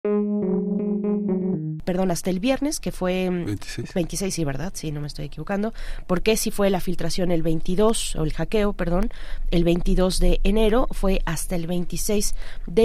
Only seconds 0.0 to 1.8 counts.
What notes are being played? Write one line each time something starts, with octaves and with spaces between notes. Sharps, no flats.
G#3
F#3
G#3
G#3
F#3
F#3
D#3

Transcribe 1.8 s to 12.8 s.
perdón, hasta el viernes, que fue 26. Mm, 26, sí, ¿verdad? Sí, no me estoy equivocando. Porque si fue la filtración el 22, o el hackeo, perdón, el 22 de enero, fue hasta el 26 de